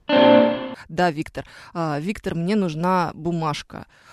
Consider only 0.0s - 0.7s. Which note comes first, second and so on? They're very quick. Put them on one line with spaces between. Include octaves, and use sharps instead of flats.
D4 C4 A#2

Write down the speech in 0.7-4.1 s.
Да, Виктор. А, Виктор, мне нужна бумажка